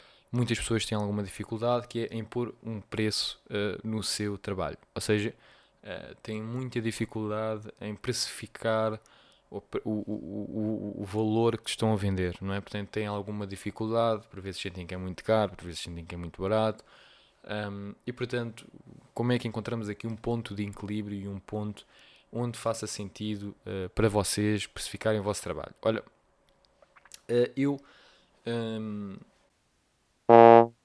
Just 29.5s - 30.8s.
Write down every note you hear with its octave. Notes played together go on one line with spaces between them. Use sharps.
A#2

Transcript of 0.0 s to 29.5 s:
muitas pessoas têm alguma dificuldade, que é em pôr um preço eh, no seu trabalho. Ou seja, eh, têm muita dificuldade em precificar o, o, o, valor que estão a vender, não é? Portanto, têm alguma dificuldade, por vezes sentem que é muito caro, por vezes sentem que é muito barato. Hum, e portanto, como é que encontramos aqui um ponto de equilíbrio e um ponto onde faça sentido eh, para vocês precificarem o vosso trabalho? Olha, eh, eu, hum,